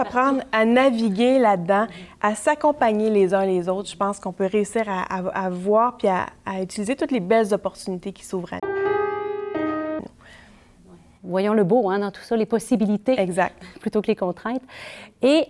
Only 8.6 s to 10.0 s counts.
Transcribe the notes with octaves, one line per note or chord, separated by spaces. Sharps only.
G4
G#4
D#4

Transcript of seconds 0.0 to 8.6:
apprendre à naviguer là-dedans, à s'accompagner les uns les autres. Je pense qu'on peut réussir à, voir puis à, à utiliser toutes les belles opportunités qui s'ouvrent à